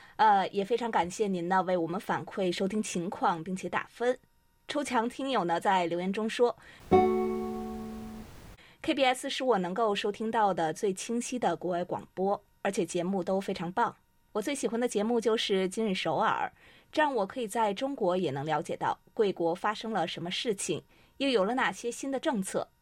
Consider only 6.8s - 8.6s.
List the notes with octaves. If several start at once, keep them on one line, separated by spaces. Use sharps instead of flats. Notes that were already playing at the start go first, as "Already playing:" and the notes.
A3 F#4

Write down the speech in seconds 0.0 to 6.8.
呃，也非常感谢您呢为我们反馈收听情况，并且打分。抽强听友呢在留言中说